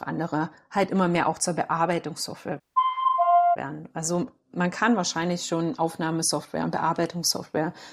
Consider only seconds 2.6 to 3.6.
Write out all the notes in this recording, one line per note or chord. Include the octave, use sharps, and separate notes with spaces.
C6
F5